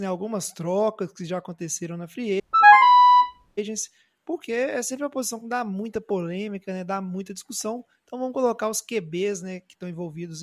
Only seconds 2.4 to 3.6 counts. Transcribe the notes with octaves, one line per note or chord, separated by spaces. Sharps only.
E6
G#5
C6
B5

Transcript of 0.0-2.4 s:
né? Algumas trocas que já aconteceram na Free